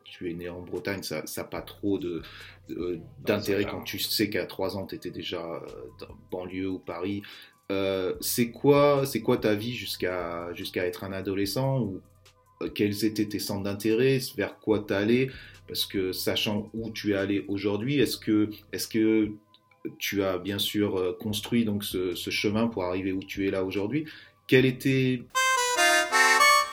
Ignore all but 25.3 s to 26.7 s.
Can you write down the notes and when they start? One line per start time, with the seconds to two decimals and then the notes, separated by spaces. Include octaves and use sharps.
25.36 C5
25.57 B4
25.77 D#4 F4 F5
26.12 C4 F#4 A4
26.39 D5 C#6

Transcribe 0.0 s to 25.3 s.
tu es né en Bretagne, ça n'a pas trop de, de- d'intérêt quand tu sais qu'à 3 ans, tu étais déjà euh, dans banlieue ou Paris. Euh, c'est quoi, c'est quoi ta vie jusqu'à, jusqu'à être un adolescent ou euh, quels étaient tes centres d'intérêt, vers quoi t'allais? Parce que sachant où tu es allé aujourd'hui, est-ce que, est-ce que tu as bien sûr euh, construit donc ce, ce chemin pour arriver où tu es là aujourd'hui? Quelle était,